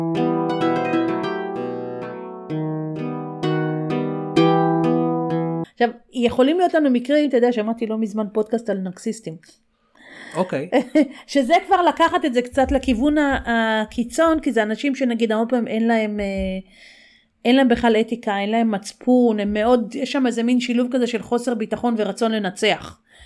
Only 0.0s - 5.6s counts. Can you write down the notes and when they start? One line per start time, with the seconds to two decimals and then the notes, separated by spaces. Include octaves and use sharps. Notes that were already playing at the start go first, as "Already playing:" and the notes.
Already playing: E3
0.15 G3 B3
0.50 F#5
0.61 B2 E4 E5
0.76 C5
0.85 D#5
0.93 E4 E5
1.08 F#3 A3
1.23 G4 G5
1.56 B2
2.02 F#3 A3
2.50 D#3
2.96 G3 B3
3.43 D#3 F#4 F#5
3.90 G3 B3
4.36 E3 G4 G5
4.84 B3
5.30 E3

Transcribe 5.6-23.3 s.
עכשיו יכולים להיות לנו מקרים אתה יודע שמעתי לא מזמן פודקאסט על נרקסיסטים. אוקיי שזה כבר לקחת את זה קצת לכיוון הקיצון כי זה אנשים שנגיד הרבה פעמים אין להם אה, אין להם בכלל אתיקה אין להם מצפון הם מאוד יש שם איזה מין שילוב כזה של חוסר ביטחון ורצון לנצח.